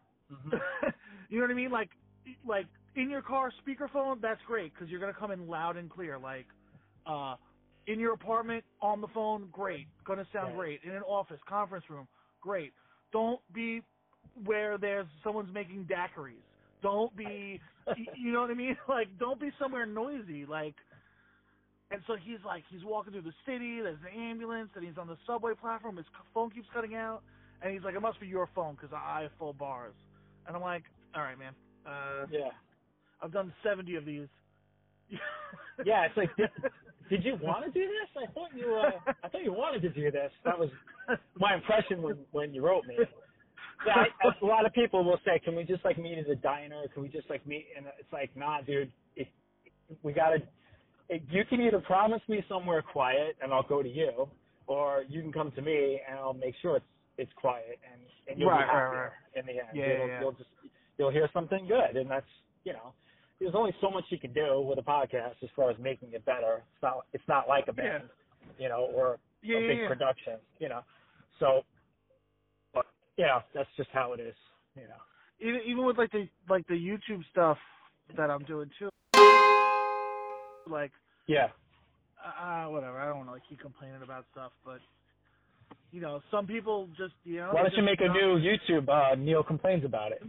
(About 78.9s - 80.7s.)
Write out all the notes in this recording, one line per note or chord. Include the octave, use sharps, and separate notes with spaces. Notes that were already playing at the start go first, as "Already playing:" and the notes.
G#4 C5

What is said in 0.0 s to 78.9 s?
Mhm. you know what I mean? Like like in your car speakerphone, that's great because you're gonna come in loud and clear. Like uh in your apartment on the phone, great, gonna sound Right. great. In an office, conference room, great. Don't be where there's someone's making daiquiris. Don't be, you know what I mean? Like, don't be somewhere noisy. Like, and so he's like, he's walking through the city. There's an ambulance, and he's on the subway platform. His phone keeps cutting out, and he's like, it must be your phone because I have full bars. And I'm like, all right, man. Uh, yeah. I've done 70 of these. Yeah, it's like, did, did you want to do this? I thought you, uh, I thought you wanted to do this. That was my impression when when you wrote me. Yeah, I, a lot of people will say, "Can we just like meet at a diner? Can we just like meet?" And it's like, "Nah, dude. It, we gotta. It, you can either promise me somewhere quiet and I'll go to you, or you can come to me and I'll make sure it's it's quiet and and you'll Right, be right, happier in the end. Yeah, you'll, yeah. you'll just you'll hear something good, and that's you know." There's only so much you can do with a podcast as far as making it better. It's not it's not like a band, you know, or yeah, a yeah, big yeah. production, you know. So, but yeah, that's just how it is, you know. Even even with like the like the YouTube stuff that I'm doing too.